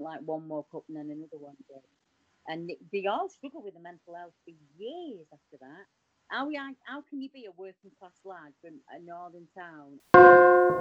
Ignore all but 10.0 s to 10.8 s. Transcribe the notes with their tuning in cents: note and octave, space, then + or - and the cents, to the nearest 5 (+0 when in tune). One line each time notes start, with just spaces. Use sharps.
F4 +45 C5 +0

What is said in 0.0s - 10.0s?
like one woke up and then another one did. And they all struggled with the mental health for years after that. How, we- how can you be a working class lad from a northern town